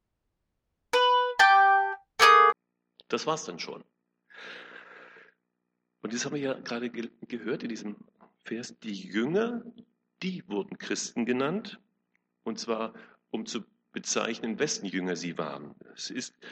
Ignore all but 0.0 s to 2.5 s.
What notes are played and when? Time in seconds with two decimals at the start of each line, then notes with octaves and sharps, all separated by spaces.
0.93 B4
1.39 G4 G5 A5
2.20 A3 A#3 G#4 D#6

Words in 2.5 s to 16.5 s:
Das war's dann schon. Und das haben wir ja gerade ge gehört in diesem Vers. Die Jünger, die wurden Christen genannt. Und zwar, um zu bezeichnen, wessen Jünger sie waren. Es ist